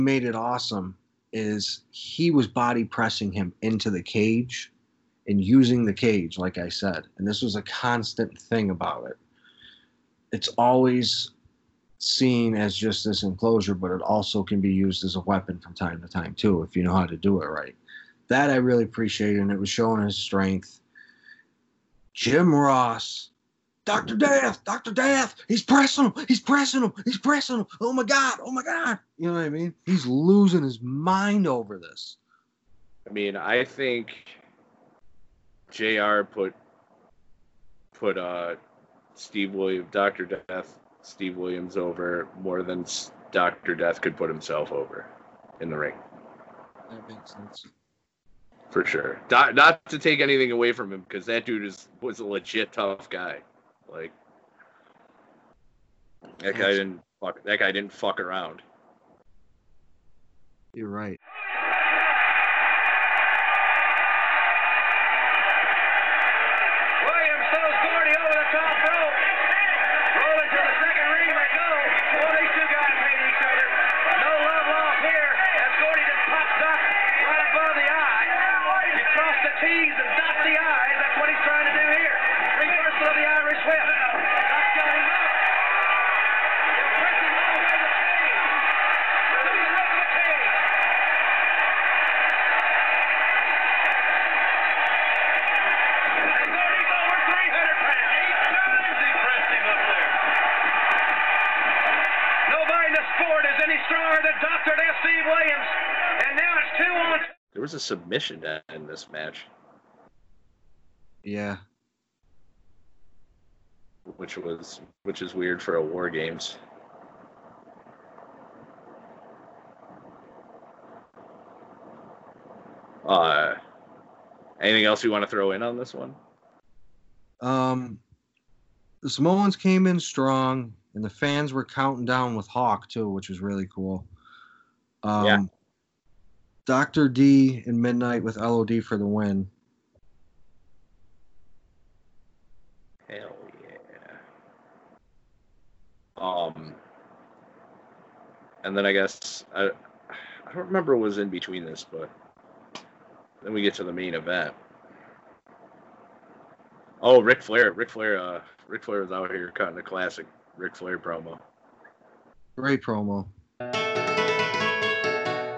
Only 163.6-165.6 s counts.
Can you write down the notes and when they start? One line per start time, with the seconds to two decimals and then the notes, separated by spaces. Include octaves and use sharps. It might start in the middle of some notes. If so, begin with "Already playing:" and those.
Already playing: B2
163.73 A3 A4
163.95 B2 A4
164.07 A4
164.17 A3 B4
164.28 A4
164.39 A3 B4
164.54 B4
164.60 A3 C#5
164.82 A3 C#5
165.04 B2 A4
165.25 B2 F#4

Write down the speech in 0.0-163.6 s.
made it awesome is he was body pressing him into the cage and using the cage, like I said, and this was a constant thing about it. It's always seen as just this enclosure, but it also can be used as a weapon from time to time too, if you know how to do it right. That I really appreciated, and it was showing his strength. Jim Ross, Doctor Death, Doctor Death, he's pressing him, he's pressing him, he's pressing him. Oh my God, oh my God. You know what I mean? He's losing his mind over this. I mean, I think Jr. put put uh Steve Williams, Doctor Death, Steve Williams over more than Doctor Death could put himself over in the ring That makes sense. For sure. Not, not to take anything away from him because that dude is was a legit tough guy. Like that guy didn't fuck. That guy didn't fuck around. You're right. Williams throws Gordy over the top rope. Rolling to the second ring they go. Boy, these two guys hate each other. No love lost here as Gordy just pops up right above the eye. You cross the T's and dot the I's. That's what he's trying to do here. Reversal of the Irish whip. That's got him up. Pressing low to the cage. Was a submission to end this match, Yeah. which was which is weird for a War Games. Uh, anything else you want to throw in on this one? Um, the Samoans came in strong, and the fans were counting down with Hawk too, which was really cool. Um, Yeah. Doctor D and Midnight with LOD for the win. Hell yeah. Um, and then I guess I I don't remember what was in between this, but then we get to the main event. Oh, Ric Flair! Ric Flair! Uh, Ric Flair was out here cutting a classic Ric Flair promo. Great promo.